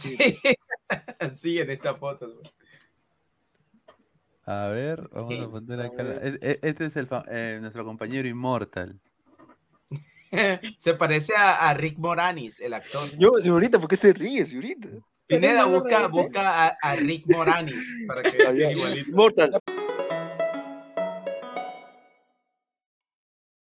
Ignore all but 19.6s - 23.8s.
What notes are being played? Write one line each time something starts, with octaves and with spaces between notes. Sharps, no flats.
F#4
G#4
B4
C#5
E3 E5
E5
C#4
F#3 E5
C#5
B3
F#5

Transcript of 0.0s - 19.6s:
sí. sí, en esa foto. güey. A ver, vamos a poner acá. la- e- e- Este es el fa- eh, nuestro compañero Immortal. Se parece a, a Rick Moranis, el actor. Yo, señorita, ¿por qué se ríe, señorita? Pineda, no busca, busca a, a Rick Moranis para que igualito.